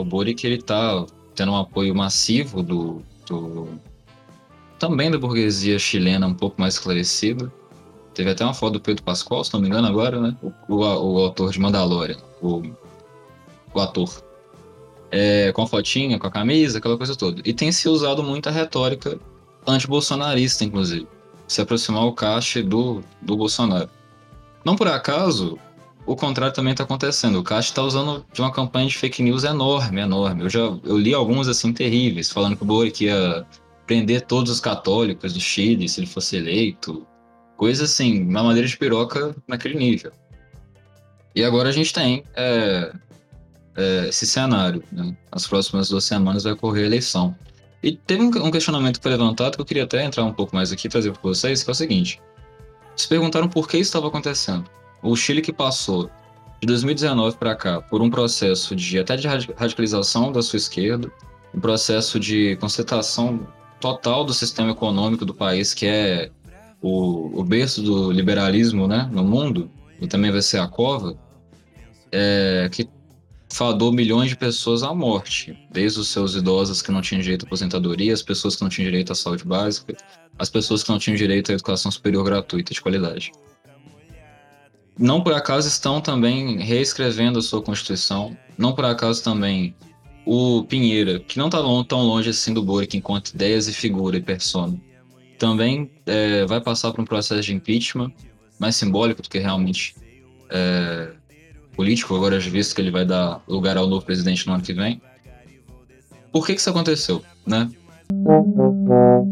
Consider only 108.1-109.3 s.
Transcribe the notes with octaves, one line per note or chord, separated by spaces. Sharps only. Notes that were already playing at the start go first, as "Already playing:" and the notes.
Already playing: G3
D#3 G#3
C3 G3
B2